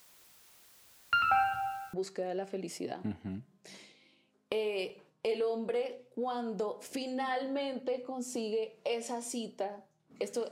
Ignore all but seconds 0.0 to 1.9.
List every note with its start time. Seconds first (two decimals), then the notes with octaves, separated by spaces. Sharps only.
1.13 F6
1.22 E6
1.31 G5